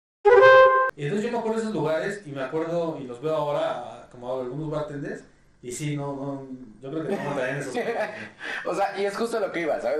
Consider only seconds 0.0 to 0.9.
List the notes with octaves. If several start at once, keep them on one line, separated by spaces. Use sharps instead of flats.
G#4
B4
G4
C5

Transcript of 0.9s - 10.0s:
Y entonces yo me acuerdo de esos lugares y me acuerdo, y los veo ahora como algunos bartenders, y sí, no, no, yo creo que no en esos O sea, y es justo lo que iba, ¿sabes?